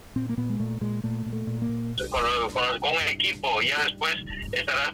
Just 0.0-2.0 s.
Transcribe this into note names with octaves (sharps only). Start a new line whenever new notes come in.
A#2 C4
A#3
A#2 B3
G#3
A#2 A3
A#2 G#3
A#2 A3
A#2
A3
A#2
A#3
A#2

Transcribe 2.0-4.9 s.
con, con, un equipo. Ya después estarás,